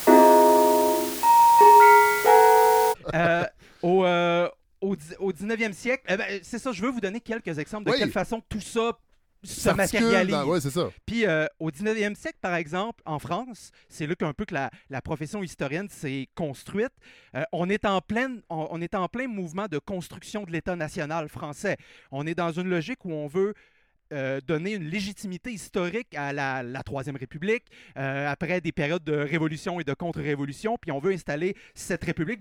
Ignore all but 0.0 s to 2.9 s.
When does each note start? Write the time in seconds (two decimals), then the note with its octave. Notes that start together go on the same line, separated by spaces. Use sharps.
0.07 C4 E4 F4 G#4 D#5 A#5
1.23 A#5
1.59 G#4 A#5
1.80 F6 B6 C#7
2.25 A4 B4 F#5 G#5 A#5